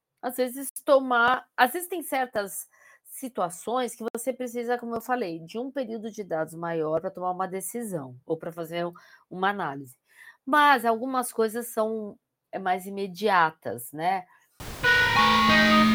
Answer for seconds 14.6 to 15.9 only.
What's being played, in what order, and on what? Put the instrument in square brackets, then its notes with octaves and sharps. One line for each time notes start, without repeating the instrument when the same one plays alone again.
[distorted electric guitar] A#4 B4 [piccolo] F#6
[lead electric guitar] A3 G#5 [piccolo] C#6
[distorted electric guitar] D#4
[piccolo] D#6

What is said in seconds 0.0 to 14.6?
às vezes, tomar. Às vezes, tem certas situações que você precisa, como eu falei, de um período de dados maior para tomar uma decisão ou para fazer uma análise. Mas algumas coisas são é, mais imediatas, né?